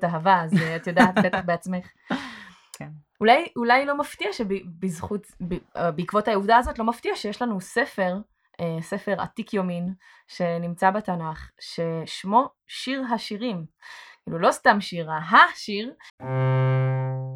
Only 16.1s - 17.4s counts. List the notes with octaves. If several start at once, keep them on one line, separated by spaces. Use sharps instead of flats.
C3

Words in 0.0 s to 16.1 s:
אהבה, אז אה, את יודעת בטח בעצמך. כן. אולי, אולי לא מפתיע שבזכות, בעקבות העובדה הזאת, לא מפתיע שיש לנו ספר, אה, ספר עתיק יומין, שנמצא בתנ"ך, ששמו שיר השירים. כאילו לא סתם שירה, השיר,